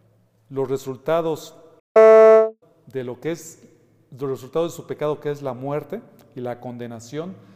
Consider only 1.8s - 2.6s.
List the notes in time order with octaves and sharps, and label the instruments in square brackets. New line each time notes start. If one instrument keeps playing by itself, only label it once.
[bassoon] A3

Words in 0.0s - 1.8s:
los resultados